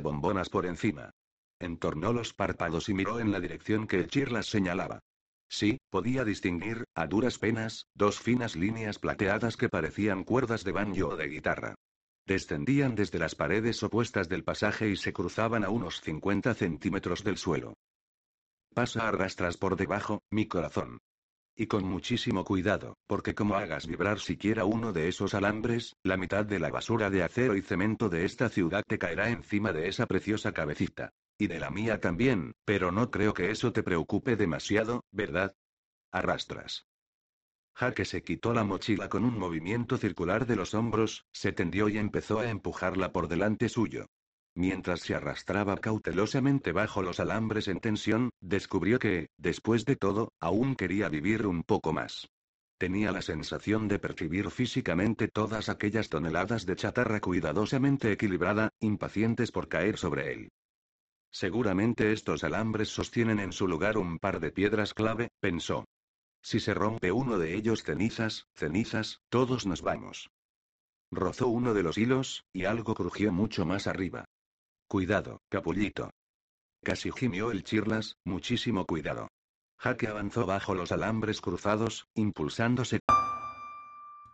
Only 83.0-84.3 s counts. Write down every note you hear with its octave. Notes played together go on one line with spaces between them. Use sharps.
D6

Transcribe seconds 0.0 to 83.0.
bombonas por encima. Entornó los párpados y miró en la dirección que Chirlas señalaba. Sí, podía distinguir, a duras penas, dos finas líneas plateadas que parecían cuerdas de banjo o de guitarra. Descendían desde las paredes opuestas del pasaje y se cruzaban a unos 50 centímetros del suelo. Pasa a rastras por debajo, mi corazón. Y con muchísimo cuidado, porque como hagas vibrar siquiera uno de esos alambres, la mitad de la basura de acero y cemento de esta ciudad te caerá encima de esa preciosa cabecita. Y de la mía también, pero no creo que eso te preocupe demasiado, ¿verdad? Arrastras. Jaque se quitó la mochila con un movimiento circular de los hombros, se tendió y empezó a empujarla por delante suyo. Mientras se arrastraba cautelosamente bajo los alambres en tensión, descubrió que, después de todo, aún quería vivir un poco más. Tenía la sensación de percibir físicamente todas aquellas toneladas de chatarra cuidadosamente equilibrada, impacientes por caer sobre él. Seguramente estos alambres sostienen en su lugar un par de piedras clave, pensó. Si se rompe uno de ellos cenizas, cenizas, todos nos vamos. Rozó uno de los hilos, y algo crujió mucho más arriba. Cuidado, capullito. Casi gimió el chirlas, muchísimo cuidado. Jaque avanzó bajo los alambres cruzados, impulsándose